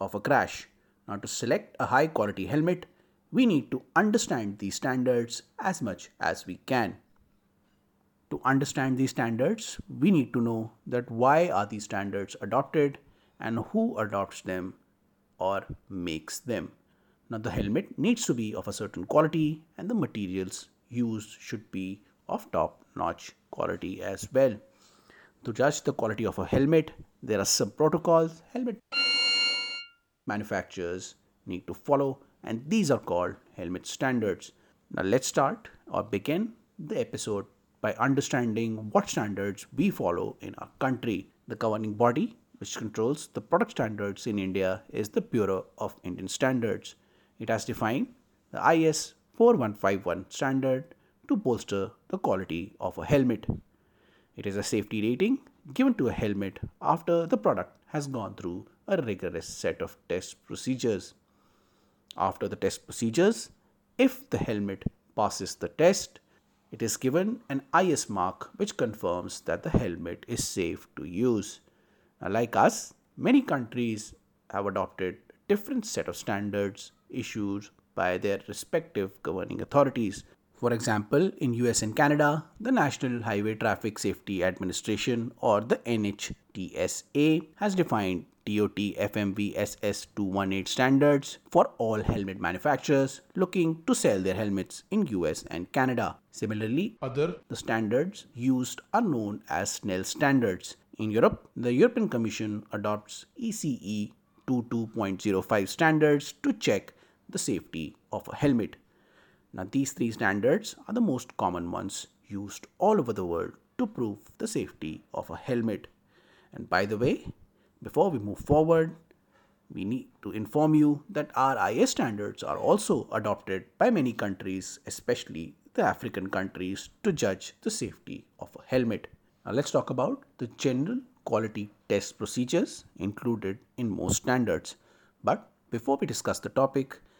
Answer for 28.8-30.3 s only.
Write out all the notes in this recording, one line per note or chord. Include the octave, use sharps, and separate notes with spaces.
F6 C#7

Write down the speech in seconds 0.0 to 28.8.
of a crash. Now, to select a high quality helmet, we need to understand these standards as much as we can. To understand these standards, we need to know that why are these standards adopted and who adopts them or makes them. Now, the helmet needs to be of a certain quality, and the materials used should be of top notch quality as well. To judge the quality of a helmet, there are some protocols helmet